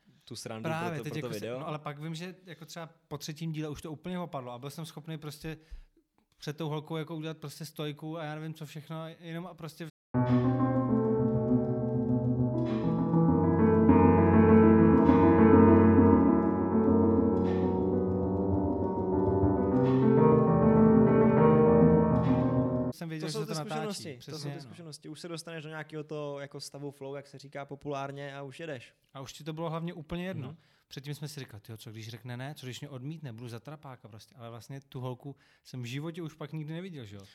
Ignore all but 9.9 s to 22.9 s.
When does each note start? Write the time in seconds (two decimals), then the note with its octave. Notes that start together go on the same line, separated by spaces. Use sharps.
10.14 B2
10.29 B2
10.44 C4
10.59 C4
10.74 C4
10.89 A3
11.05 A3
11.19 B2
11.34 B2
11.49 B2
11.63 B2
11.79 A3
11.94 B2
12.09 B2
12.24 B2
12.39 B2
12.54 E4
12.69 A3
12.84 E3
12.98 E3
13.13 E3
13.28 F#2
13.44 E4
13.59 A3
13.74 E4
13.89 F#2
14.03 E3
14.18 E4
14.33 A3
14.48 A3
14.63 E4
14.78 E3
14.93 F#2
15.08 F#2
15.23 E4
15.38 A3
15.53 F#2
15.68 E4
15.82 A3
15.98 F#2
16.12 F#2
16.28 E4
16.43 E4
16.58 F#3
16.72 A3
16.87 F#2
17.03 E4
17.18 F#2
17.33 F#3
17.48 B3
17.63 F#3
17.77 G2
17.93 B3
18.08 G2
18.22 G2
18.37 G2
18.52 G2
18.68 F#3
18.82 F#3
18.97 F#3
19.12 G2
19.27 G2
19.43 G2
19.57 B3
19.71 C3
19.87 C3
20.02 A3
20.17 D#3
20.32 D#3
20.47 E2
20.62 A3
20.76 A3
20.92 C3
21.07 A3
21.21 A3
21.37 D#3
21.51 D#3
21.66 E2
21.81 E2
21.96 D#3
22.11 B2
22.26 C4
22.41 C4
22.56 B2